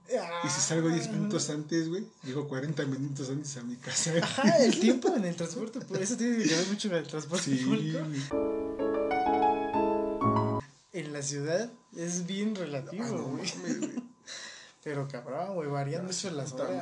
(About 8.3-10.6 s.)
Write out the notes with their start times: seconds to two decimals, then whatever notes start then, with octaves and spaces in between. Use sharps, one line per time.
8.31 G#3 C#4 E4 A4 D5
8.79 G#3 C#4 E4 A4 C#5
8.94 D5
9.11 F#5
9.25 G#3 C#4 E4 A4 G#5
9.33 F#5
9.42 G#5
9.73 G#3 C#4 E4 A4 A5
10.21 A2 G#3 C#4 F#4 C#6
10.36 B5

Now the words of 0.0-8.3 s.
Y si salgo 10 minutos antes, güey, llego 40 minutos antes a mi casa. güey. Ajá, el tiempo en el transporte público. Eso tiene que ver mucho con el transporte Sí, público.